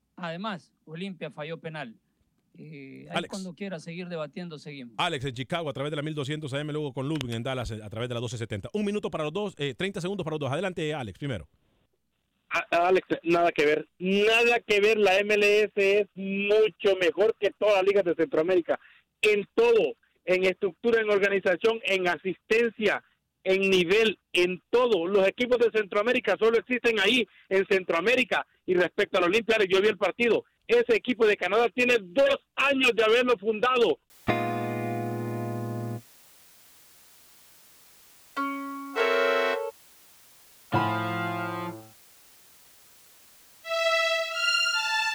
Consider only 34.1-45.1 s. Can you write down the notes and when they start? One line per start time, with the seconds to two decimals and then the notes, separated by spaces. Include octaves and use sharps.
34.28 A#2 G#3 B3 D#4 F4
38.37 C#4
38.96 C4 F#4 A4 A#4 C#5 E5
40.73 A2 F3 E4 F5 F#5 G#5 B5
43.63 E5
44.30 F6
44.72 A5